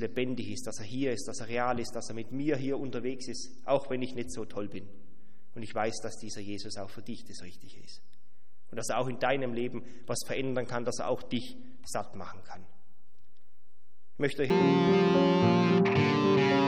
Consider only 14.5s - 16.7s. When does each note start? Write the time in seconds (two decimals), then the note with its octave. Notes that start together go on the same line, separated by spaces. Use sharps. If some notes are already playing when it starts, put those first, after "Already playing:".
Already playing: F3 G3 A#3
14.60 C#3
14.87 G3
15.15 C#4
15.42 A#2
15.69 G3
15.96 A#2 D3
16.24 G3
16.37 C#3
16.51 C#4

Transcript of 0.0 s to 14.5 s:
lebendig ist, dass er hier ist, dass er real ist, dass er mit mir hier unterwegs ist, auch wenn ich nicht so toll bin. Und ich weiß, dass dieser Jesus auch für dich das Richtige ist. Und dass er auch in deinem Leben was verändern kann, dass er auch dich satt machen kann. Ich möchte euch